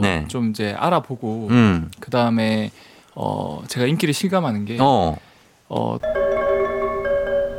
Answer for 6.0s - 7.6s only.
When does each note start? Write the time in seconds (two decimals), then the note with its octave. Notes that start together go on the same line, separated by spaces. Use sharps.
6.03 D#5
6.15 G4 C#5
6.32 D#5
6.37 G4 C#5
6.49 D#5
6.60 G4
6.65 D#5
6.82 G4
7.05 C#5
7.27 C#5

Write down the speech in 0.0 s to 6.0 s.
네. 좀 이제 알아보고 음. 그 다음에 어 제가 인기를 실감하는 게 어. 어,